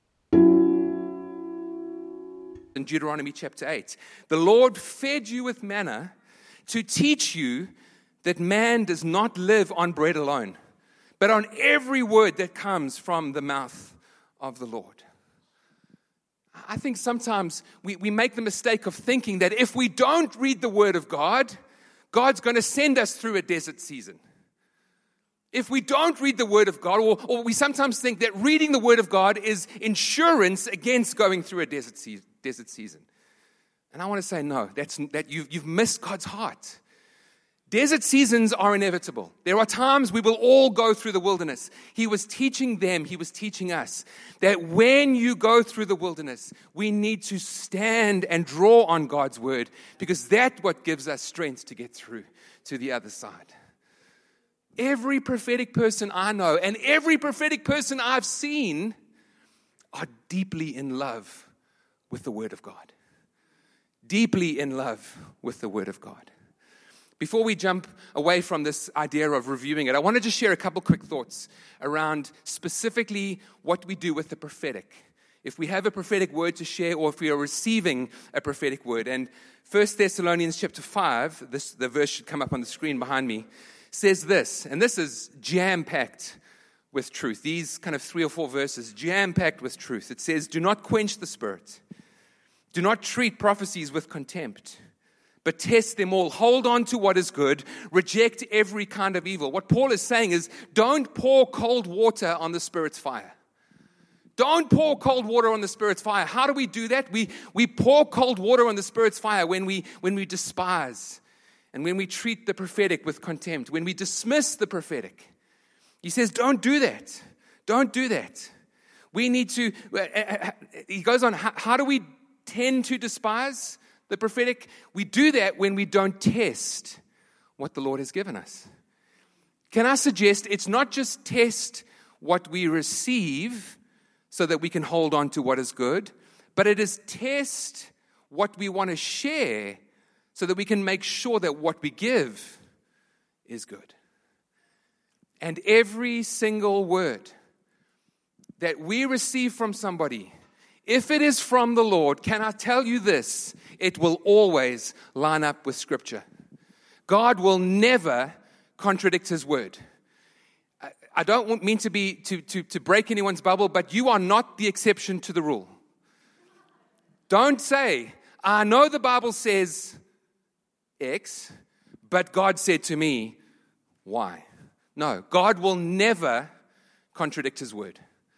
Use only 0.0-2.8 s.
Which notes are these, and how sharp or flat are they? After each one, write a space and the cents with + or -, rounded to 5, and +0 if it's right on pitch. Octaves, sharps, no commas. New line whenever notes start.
F#3 +0 C#4 +10 E4 +25